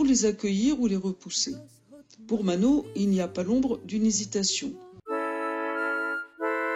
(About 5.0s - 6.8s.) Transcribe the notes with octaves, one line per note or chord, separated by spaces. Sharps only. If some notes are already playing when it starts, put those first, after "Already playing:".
C#4 E4 A4 E6
F6
E4 A4 C5 F#6